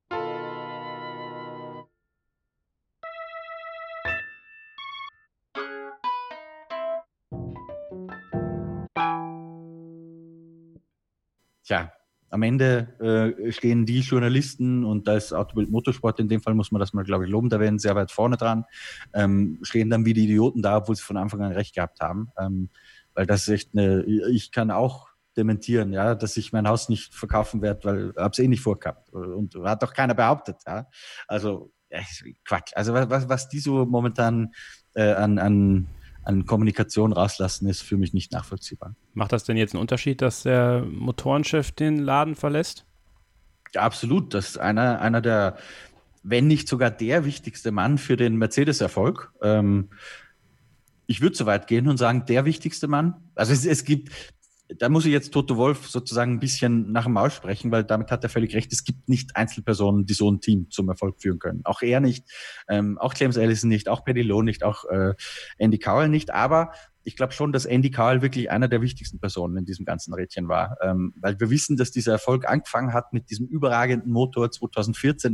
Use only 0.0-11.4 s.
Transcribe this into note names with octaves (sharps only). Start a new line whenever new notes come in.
B2 D#3 F4 A4 B5
E5
A6 E7
C#6
C#4 G#4 D6 F#6
B4
D#4
C4 E4
F1 A#1
B5
D5
F#3
E6 A6
G1 D#2 A#2 F3 E5 G5
E3 G5 G#5